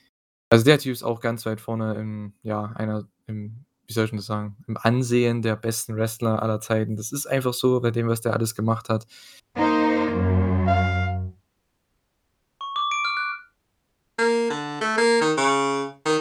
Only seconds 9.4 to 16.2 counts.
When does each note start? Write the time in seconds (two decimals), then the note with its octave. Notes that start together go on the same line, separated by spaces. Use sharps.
9.57 A#3 D#4 C5
10.12 F#2
10.67 F5
12.61 C#6
12.76 D6
12.91 D7
13.05 F6
13.17 F#6
14.18 A#3
14.50 D3
14.81 A3
14.98 A#3
15.21 D#3
15.37 C#3
16.05 D#3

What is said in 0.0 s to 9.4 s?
Also, der Typ ist auch ganz weit vorne im ja, einer im wie soll ich das sagen, im Ansehen der besten Wrestler aller Zeiten. Das ist einfach so bei dem, was der alles gemacht hat,